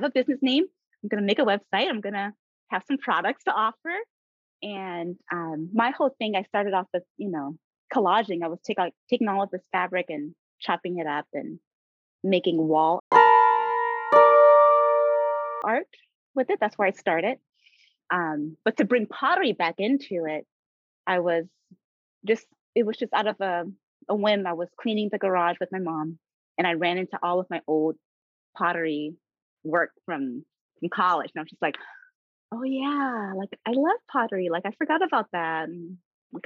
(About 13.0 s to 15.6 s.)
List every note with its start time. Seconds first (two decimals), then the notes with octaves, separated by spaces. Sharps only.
13.12 A#4 A5 B5 C6
14.12 A#4 D5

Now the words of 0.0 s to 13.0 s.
a business name. I'm to make a website. I'm to have some products to offer. And um, my whole thing, I started off with, you know, collaging. I was take, like, taking all of this fabric and chopping it up and making wall